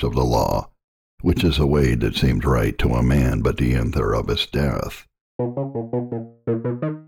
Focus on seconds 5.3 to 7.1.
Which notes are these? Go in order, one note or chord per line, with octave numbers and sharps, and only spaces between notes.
B2
C#3
A#2
B2
A#2
A#2
B2
D#3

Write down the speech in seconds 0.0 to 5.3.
of the law, which is a way that seemed right to a man, but the end thereof is death.